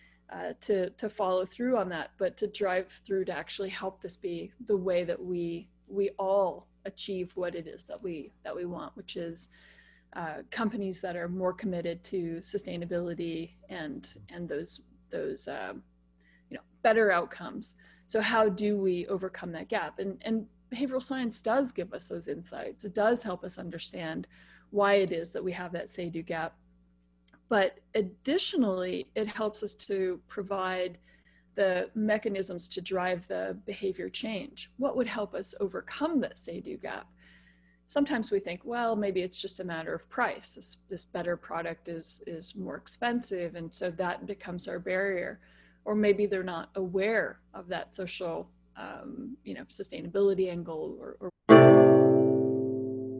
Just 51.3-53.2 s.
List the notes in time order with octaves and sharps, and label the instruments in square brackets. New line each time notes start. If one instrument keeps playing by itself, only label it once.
[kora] A2 C3 D5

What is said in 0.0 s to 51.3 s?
uh, to to follow through on that but to drive through to actually help this be the way that we we all achieve what it is that we that we want which is uh, companies that are more committed to sustainability and and those those uh, you know better outcomes so how do we overcome that gap and and behavioral science does give us those insights. It does help us understand why it is that we have that say do gap. But additionally, it helps us to provide the mechanisms to drive the behavior change. What would help us overcome that say do gap? Sometimes we think, well, maybe it's just a matter of price. This, this better product is, is more expensive, and so that becomes our barrier. Or maybe they're not aware of that social um, you know sustainability angle or, or